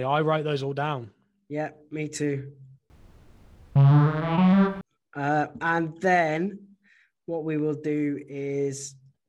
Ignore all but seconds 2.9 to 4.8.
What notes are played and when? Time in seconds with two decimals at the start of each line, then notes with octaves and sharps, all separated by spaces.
3.75 C#3
3.91 D3
4.06 D#3
4.22 E3
4.38 F#3
4.52 G3